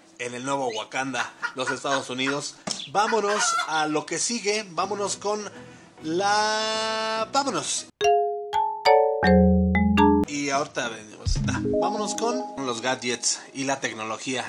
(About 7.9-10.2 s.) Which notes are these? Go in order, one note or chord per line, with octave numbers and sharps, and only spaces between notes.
G#4 F5
G#5 A5
A4 C#5 D5 F#5 A5 A#5
E2 F#3 G#4 C5
G#3
D4 G#4 A5 A#5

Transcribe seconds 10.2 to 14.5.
Y ahorita venimos. Ah, vámonos con los gadgets y la tecnología.